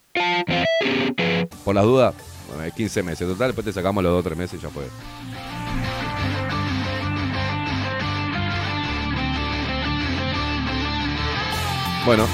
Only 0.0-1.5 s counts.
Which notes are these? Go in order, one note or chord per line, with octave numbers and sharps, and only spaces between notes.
F4 A5
E2 C4 F4
E5
B3 C#4 G4 G#4
F3 G#4 B4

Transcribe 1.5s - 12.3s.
por las dudas, eh, 15 meses. Total, después te sacamos los 2 o 3 meses y ya fue. Bueno,